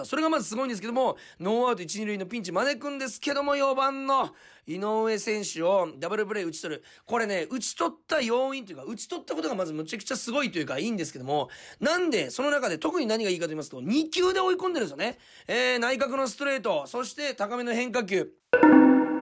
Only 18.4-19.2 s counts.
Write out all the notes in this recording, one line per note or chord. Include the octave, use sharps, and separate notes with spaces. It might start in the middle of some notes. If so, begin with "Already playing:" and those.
B4
D#4
C4